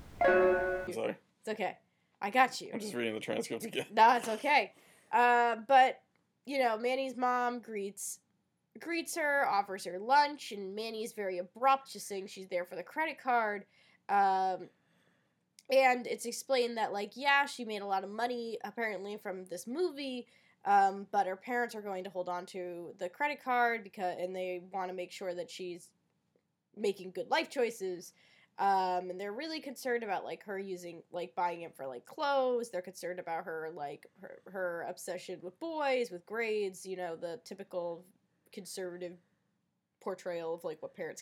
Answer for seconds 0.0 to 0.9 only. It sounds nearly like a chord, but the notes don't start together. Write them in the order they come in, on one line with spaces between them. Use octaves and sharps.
F5 C#5 F#4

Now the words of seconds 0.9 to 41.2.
you. sorry. It's okay. I got you. I'm just reading the transcript again. No, it's okay. Uh, but you know, Manny's mom greets greets her, offers her lunch, and Manny's very abrupt, just saying she's there for the credit card. Um, and it's explained that like, yeah, she made a lot of money apparently from this movie. Um, but her parents are going to hold on to the credit card because and they want to make sure that she's making good life choices um, and they're really concerned about like her using like buying it for like clothes. They're concerned about her like her, her obsession with boys with grades you know the typical conservative portrayal of like what parents